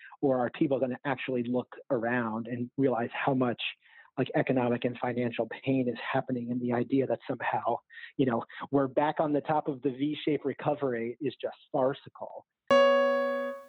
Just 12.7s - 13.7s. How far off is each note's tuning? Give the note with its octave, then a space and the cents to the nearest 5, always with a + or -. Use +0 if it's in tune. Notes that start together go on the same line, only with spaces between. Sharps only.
B3 +10 C#5 +0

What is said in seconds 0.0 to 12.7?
or are people going to actually look around and realize how much like economic and financial pain is happening and the idea that somehow, you know, we're back on the top of the V-shaped recovery is just farcical.